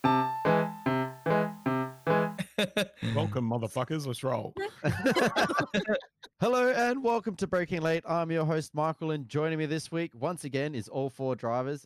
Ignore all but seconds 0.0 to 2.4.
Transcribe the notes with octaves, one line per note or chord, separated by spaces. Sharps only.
C3 A5
E3 G#3
C3
E3 G#3
C3
E3 G#3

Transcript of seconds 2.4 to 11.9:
Welcome, motherfuckers. Let's roll. Hello and welcome to Breaking Late. I'm your host, Michael, and joining me this week, once again, is all four drivers.